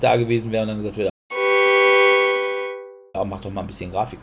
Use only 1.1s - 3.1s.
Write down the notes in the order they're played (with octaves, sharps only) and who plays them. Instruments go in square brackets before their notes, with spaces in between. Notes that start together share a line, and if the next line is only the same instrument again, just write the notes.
[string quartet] G4 B4 C#6